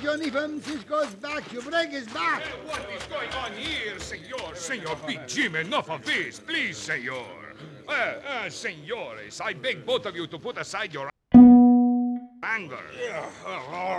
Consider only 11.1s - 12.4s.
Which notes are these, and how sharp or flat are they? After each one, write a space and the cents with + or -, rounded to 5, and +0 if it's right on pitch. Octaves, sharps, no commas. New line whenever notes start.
B3 -20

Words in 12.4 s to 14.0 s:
anger. Yeah, well, all